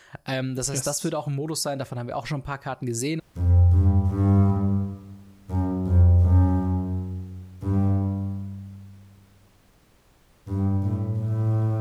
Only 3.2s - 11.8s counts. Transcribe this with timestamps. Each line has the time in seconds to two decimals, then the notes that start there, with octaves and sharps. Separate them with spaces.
3.36 F2
3.72 G2
4.07 G2
5.49 F#2
5.85 F2
6.20 F#2
7.62 G2
10.47 G2
10.83 A2
11.18 A2